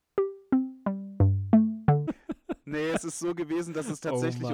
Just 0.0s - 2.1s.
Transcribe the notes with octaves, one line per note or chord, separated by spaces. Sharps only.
G4
C4
G3
G2
A3
D3